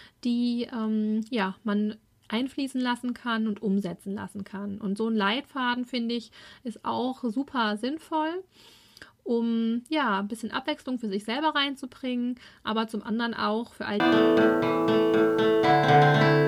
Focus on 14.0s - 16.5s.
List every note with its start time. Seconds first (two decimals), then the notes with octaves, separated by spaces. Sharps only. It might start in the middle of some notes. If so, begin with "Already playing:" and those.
Already playing: E3 B3 C5 D5
14.12 A3
14.37 A2
14.62 E3
14.88 A3
15.14 A2
15.38 A3
15.63 D3 E4
15.83 C4
15.88 D3
16.02 C4
16.14 A3
16.21 E4